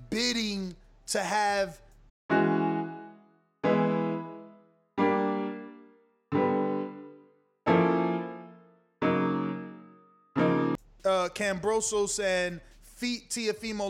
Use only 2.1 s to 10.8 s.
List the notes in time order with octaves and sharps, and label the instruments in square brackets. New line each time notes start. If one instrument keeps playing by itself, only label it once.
[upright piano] E3 G#3 C#4 F#4
E3 G#3 B3 E4
G3 A#3 D4
D3 G3 B3
F3 A#3 C#4 E4 A4
C#3 F#3 A#3 D#4
C#3 F3 A#3 D#4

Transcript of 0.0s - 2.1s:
bidding to have